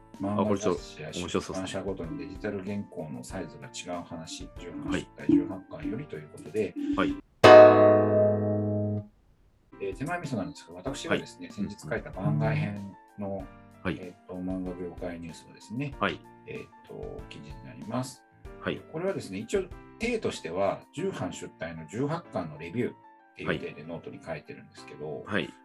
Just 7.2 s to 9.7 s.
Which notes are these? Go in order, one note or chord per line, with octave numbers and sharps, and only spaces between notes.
G#2 G#3 A3 B3 D#4 F#4